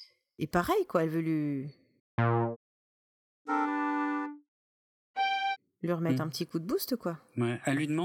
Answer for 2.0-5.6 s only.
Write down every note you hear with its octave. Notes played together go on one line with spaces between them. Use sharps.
A#2
C4 D4 A4 A#4
G4 B4 A5
G5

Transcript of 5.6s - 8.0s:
lui remettre mm. un petit coup de boost, quoi. Ouais, elle lui demande.